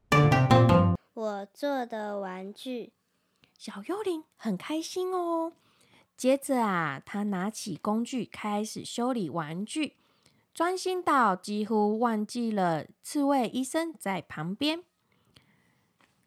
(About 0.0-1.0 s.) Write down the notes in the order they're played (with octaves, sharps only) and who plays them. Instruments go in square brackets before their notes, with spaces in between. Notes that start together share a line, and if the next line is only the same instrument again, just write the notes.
[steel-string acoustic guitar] D3 [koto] D5
[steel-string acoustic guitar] A#2
[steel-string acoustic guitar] C3 [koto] G4
[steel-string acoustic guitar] A#2 [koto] C4
[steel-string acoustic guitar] G2 [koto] F3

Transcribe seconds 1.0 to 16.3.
我做的玩具。小幽灵很开心哦。接着啊，他拿起工具开始修理玩具，专心到几乎忘记了刺猬医生在旁边。